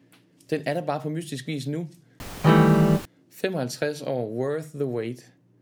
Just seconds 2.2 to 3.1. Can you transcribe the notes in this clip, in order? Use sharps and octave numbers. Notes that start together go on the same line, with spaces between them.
D#3 E3 G3 A3